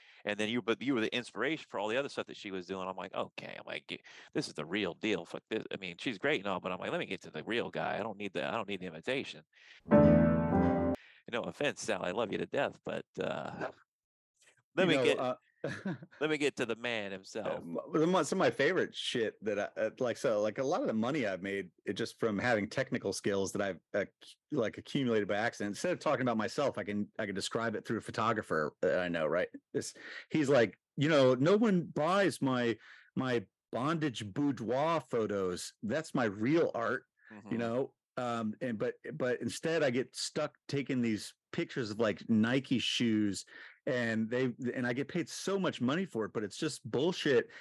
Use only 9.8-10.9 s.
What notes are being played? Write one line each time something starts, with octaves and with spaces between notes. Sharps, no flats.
E2 D3 A3 D4
F2 D3 G3 D4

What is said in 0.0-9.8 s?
and then you, but you were the inspiration for all the other stuff that she was doing. I'm like, okay, I'm like, this is the real deal. Fuck this. I mean, she's great and all, but I'm like, let me get to the real guy. I don't need the, I don't need the invitation.